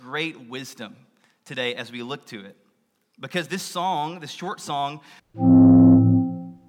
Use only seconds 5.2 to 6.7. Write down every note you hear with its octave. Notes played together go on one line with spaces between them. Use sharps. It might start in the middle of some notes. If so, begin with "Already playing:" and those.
A2 F3 C4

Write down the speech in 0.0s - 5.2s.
great wisdom today as we look to it. Because this song, this short song